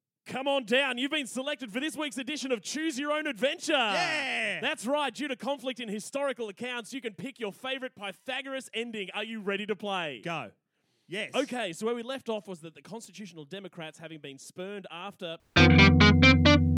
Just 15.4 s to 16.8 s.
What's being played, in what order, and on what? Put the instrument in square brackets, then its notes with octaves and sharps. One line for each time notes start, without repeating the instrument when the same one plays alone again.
[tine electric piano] F2 D#3 B3 [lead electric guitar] F3
[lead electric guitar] G3
G#3
C4
D4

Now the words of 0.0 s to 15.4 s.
Come on down. You've been selected for this week's edition of Choose Your Own Adventure. Yeah! That's right. Due to conflict in historical accounts, you can pick your favorite Pythagoras ending. Are you ready to play? Go. Yes. Okay, so where we left off was that the constitutional Democrats, having been spurned after